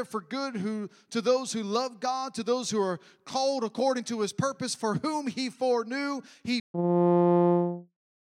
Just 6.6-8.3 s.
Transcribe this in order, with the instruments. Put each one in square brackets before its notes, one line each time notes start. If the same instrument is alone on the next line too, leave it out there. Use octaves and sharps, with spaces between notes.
[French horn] F3